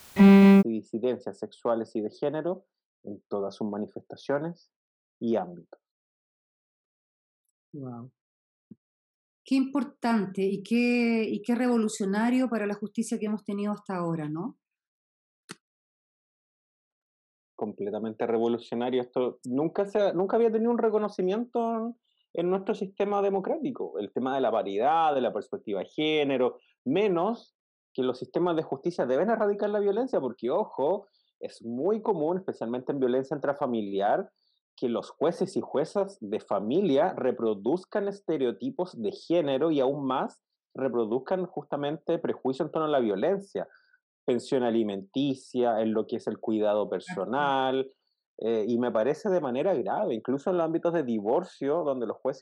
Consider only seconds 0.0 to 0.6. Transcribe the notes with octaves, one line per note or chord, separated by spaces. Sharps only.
G3